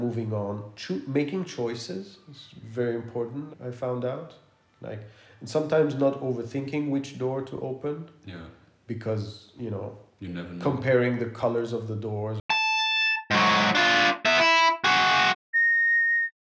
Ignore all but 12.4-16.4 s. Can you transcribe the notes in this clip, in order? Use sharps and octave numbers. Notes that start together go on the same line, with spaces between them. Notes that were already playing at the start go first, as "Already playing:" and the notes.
A5
G#2 F#3
D4 F4
B3 E5
E4
F#4 G#4
A#6